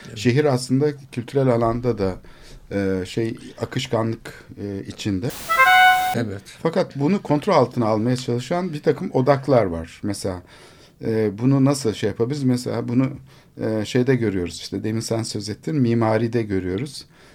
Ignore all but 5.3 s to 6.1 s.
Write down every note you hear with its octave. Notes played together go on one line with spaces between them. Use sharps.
E5
C5
F#5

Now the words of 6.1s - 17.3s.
Evet. Fakat bunu kontrol altına almaya çalışan bir takım odaklar var. Mesela e, bunu nasıl şey yapabiliriz? Mesela bunu e, şeyde görüyoruz. İşte demin sen söz ettin mimaride görüyoruz.